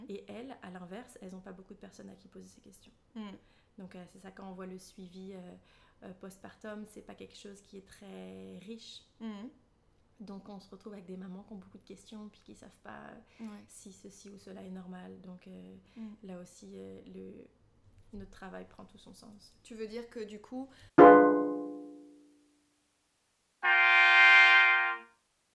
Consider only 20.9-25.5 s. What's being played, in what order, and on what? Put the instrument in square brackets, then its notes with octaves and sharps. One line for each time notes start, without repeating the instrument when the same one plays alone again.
[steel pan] D4 F4 G#4 B4 C6
[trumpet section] A#3 F4 G5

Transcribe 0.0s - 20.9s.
Et elles, à l'inverse, elles n'ont pas beaucoup de personnes à qui poser ces questions. Mm. Donc, euh, c'est ça, quand on voit le suivi euh, euh, postpartum, c'est pas quelque chose qui est très riche. Mhm. Donc, on se retrouve avec des mamans qui ont beaucoup de questions puis qui savent pas euh, Ouais. si ceci ou cela est normal. Donc, euh, Mm. là aussi, euh, le, notre travail prend tout son sens. Tu veux dire que du coup,